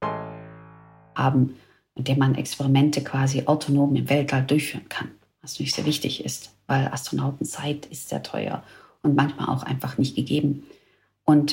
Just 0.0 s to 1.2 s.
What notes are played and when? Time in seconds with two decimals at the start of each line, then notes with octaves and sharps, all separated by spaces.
0.02 A1 G#3 A4 G#5 C6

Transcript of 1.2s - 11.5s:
haben, mit denen man Experimente quasi autonom im Weltall durchführen kann was natürlich sehr wichtig ist, weil Astronautenzeit ist sehr teuer und manchmal auch einfach nicht gegeben. Und